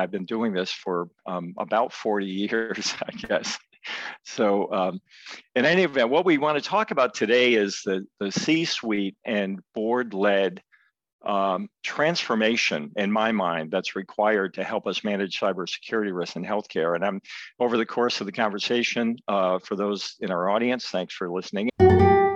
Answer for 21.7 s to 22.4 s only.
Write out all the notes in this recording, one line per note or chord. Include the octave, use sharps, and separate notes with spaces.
F#4
A4
G4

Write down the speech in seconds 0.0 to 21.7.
I've been doing this for um, about 40 years, I guess so, um, in any event, what we want to talk about today is the, the C suite and board led um, transformation, in my mind, that's required to help us manage cybersecurity risks in healthcare. And I'm over the course of the conversation, uh, for those in our audience, thanks for listening